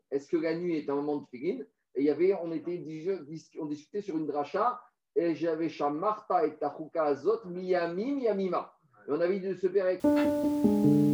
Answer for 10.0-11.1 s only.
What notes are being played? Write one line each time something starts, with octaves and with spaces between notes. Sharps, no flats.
D4
D4
D4
G#3
D3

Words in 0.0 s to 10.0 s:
Est-ce que la nuit est un moment de Tfilin Et il y avait, on, était, discutait sur une dracha, et j'avais Martha et Tachuka Azot, Miyamim, Yamima. Et on avait dit de se faire